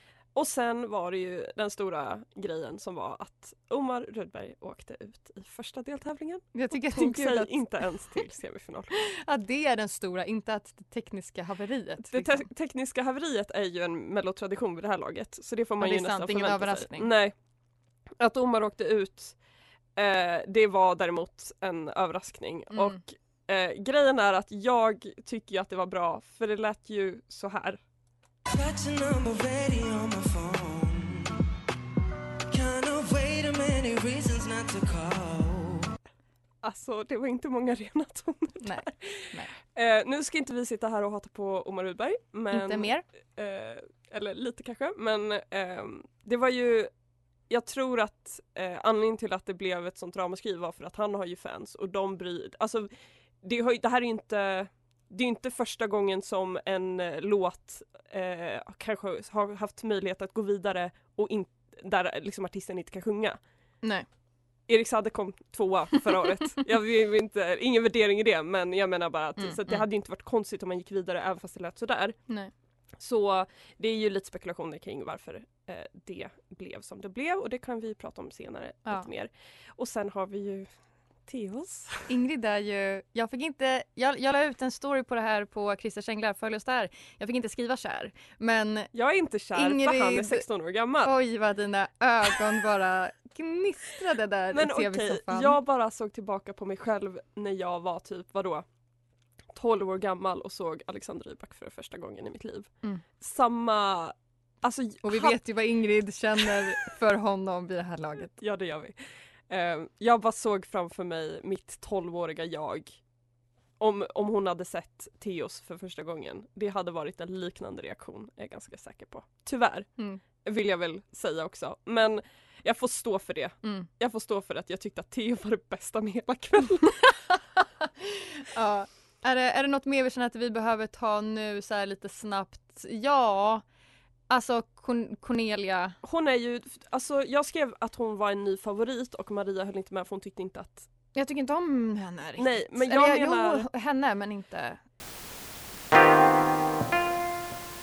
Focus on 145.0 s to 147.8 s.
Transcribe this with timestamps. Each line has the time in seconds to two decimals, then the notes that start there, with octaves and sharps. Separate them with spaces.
145.92 D#3 B3 C4 F4 G4
146.92 F4